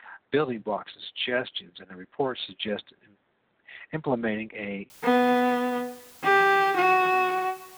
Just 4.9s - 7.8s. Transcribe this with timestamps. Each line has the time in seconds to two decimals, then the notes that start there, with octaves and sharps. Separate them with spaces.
5.04 B3
6.24 G4
6.76 F#4